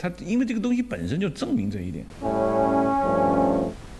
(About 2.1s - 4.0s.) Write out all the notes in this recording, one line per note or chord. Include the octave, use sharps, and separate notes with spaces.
A2 G3 C#4
G2 F3 A3